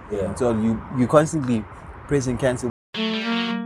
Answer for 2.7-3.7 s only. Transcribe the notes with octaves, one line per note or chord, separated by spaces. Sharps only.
F#3 A3
G3
A#3
F#3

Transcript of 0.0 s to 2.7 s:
Yeah. So you you constantly pressing cancel.